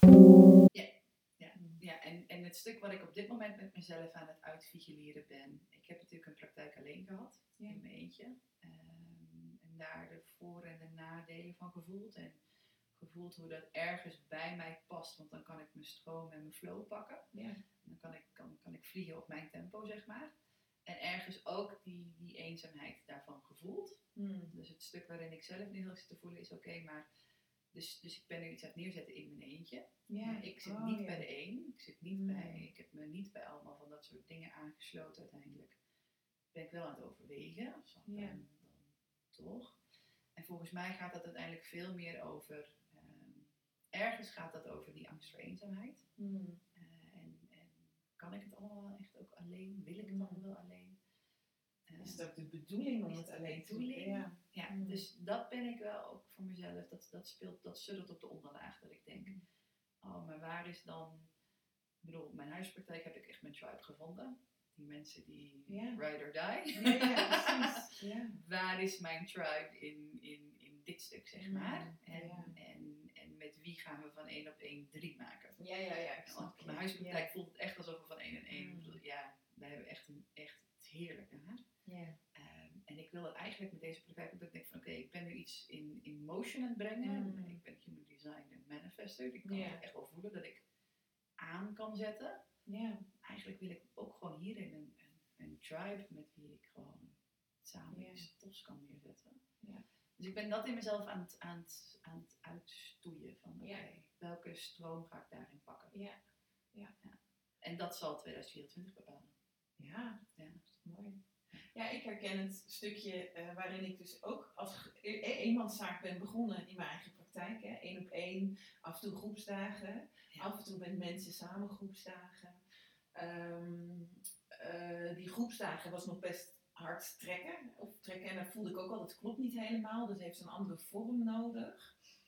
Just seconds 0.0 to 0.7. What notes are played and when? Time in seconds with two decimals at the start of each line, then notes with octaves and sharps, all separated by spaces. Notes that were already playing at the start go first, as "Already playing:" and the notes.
0.03 F#3
0.08 C4
0.13 G3